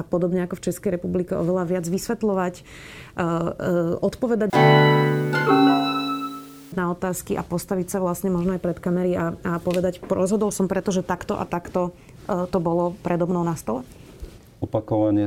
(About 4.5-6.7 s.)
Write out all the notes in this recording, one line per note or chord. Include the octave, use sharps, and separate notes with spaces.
B2 D3 A3 F#5 G5 B5
B4 C5 A5 C6 F#6
C#4 G4 A#4 E6
C5 F5 B5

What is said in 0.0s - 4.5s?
podobne ako v Českej republike oveľa viac vysvetľovať, e, e, odpovedať